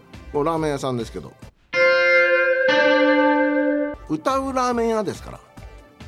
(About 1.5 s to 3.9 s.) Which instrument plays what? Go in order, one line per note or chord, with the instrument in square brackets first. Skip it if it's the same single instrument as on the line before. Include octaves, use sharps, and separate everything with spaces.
[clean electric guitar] F4 [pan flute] C5
[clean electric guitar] D4 D5